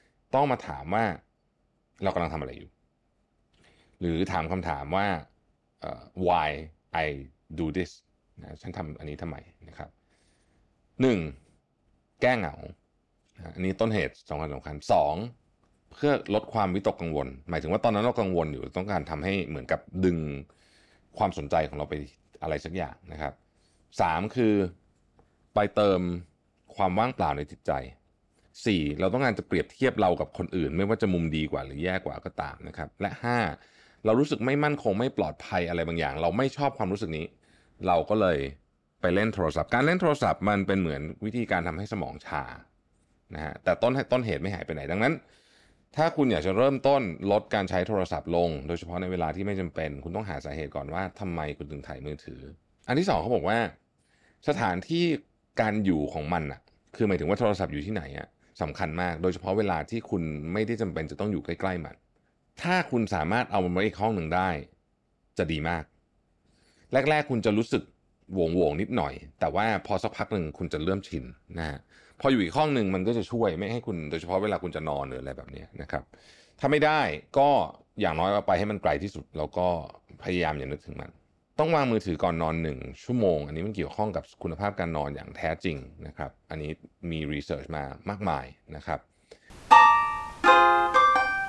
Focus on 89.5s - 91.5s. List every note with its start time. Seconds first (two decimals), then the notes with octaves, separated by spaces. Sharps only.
89.71 D#5 A5 A#5 D6
90.44 F4 G#4 C5
90.94 C5 D6
91.15 G5